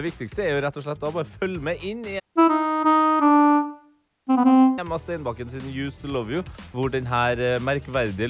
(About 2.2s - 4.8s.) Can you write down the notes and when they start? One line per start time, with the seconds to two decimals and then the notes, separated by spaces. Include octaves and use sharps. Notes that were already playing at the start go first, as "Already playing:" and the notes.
2.38 E4
2.49 D#4
2.85 D#4
3.21 D4
4.29 C4
4.37 B3
4.45 C4